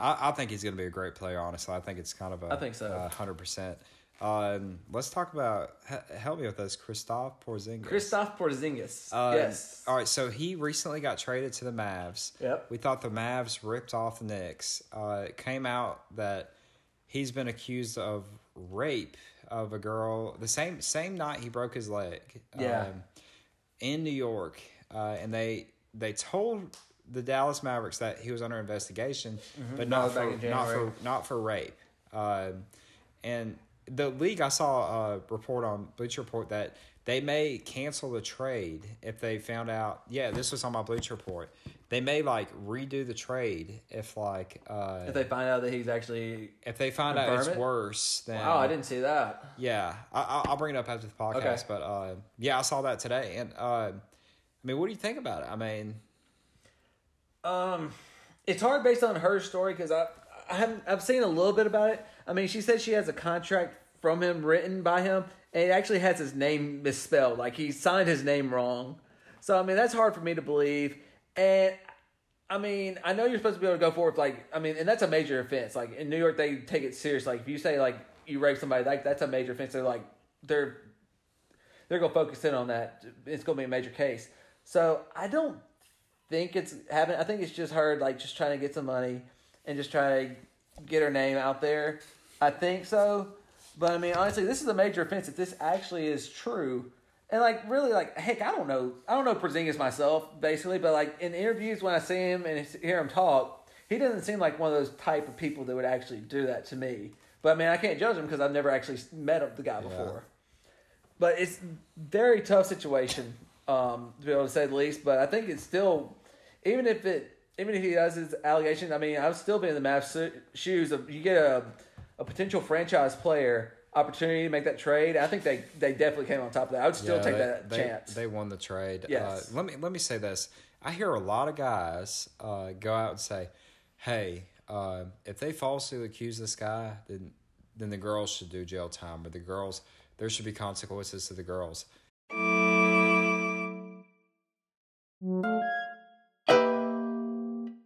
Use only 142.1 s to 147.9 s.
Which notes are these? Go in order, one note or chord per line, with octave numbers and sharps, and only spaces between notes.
F#3 A3 E4 D6
F#3
A3 F5
G#6
A#3 G4 B4 D#5 E5